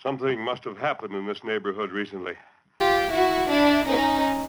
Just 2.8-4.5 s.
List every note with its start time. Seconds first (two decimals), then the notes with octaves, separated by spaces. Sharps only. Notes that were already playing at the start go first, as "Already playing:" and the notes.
Already playing: F4 G4
3.12 E4 F#4
3.50 D4 E4
3.87 C#4 D#4